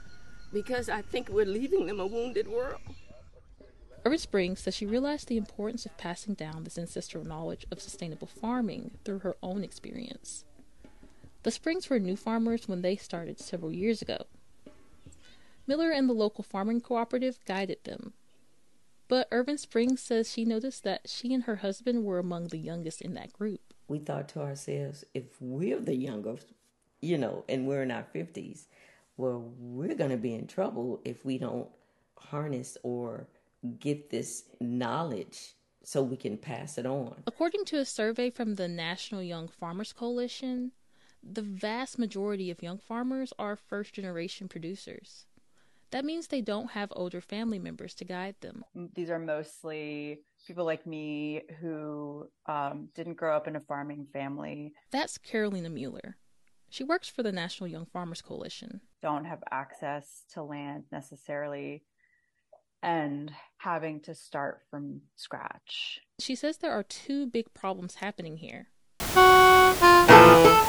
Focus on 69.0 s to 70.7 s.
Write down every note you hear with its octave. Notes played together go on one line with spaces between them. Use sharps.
F#4
F4
A#2 E3 F3 A4
A4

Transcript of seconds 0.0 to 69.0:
because I think we're leaving them a wounded world. Irving Springs says she realized the importance of passing down this ancestral knowledge of sustainable farming through her own experience. The Springs were new farmers when they started several years ago. Miller and the local farming cooperative guided them. But Irving Springs says she noticed that she and her husband were among the youngest in that group. We thought to ourselves, if we're the youngest, you know, and we're in our 50s, well, we're going to be in trouble if we don't harness or get this knowledge so we can pass it on. According to a survey from the National Young Farmers Coalition, the vast majority of young farmers are first generation producers. That means they don't have older family members to guide them. These are mostly people like me who um, didn't grow up in a farming family. That's Carolina Mueller. She works for the National Young Farmers Coalition. Don't have access to land necessarily and having to start from scratch. She says there are two big problems happening here.